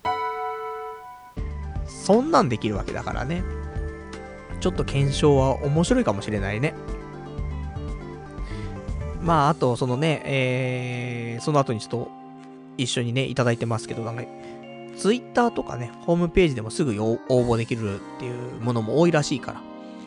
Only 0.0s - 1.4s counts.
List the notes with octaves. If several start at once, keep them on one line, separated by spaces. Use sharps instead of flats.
A4 F#5 B5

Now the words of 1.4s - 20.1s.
そんなんできるわけだからね。ちょっと検証は面白いかもしれないね。まあ、あと、そのね、えー、その後にちょっと一緒にね、いただいてますけど、なんか、ツイッターとかね、ホームページでもすぐ応募できるっていうものも多いらしいから。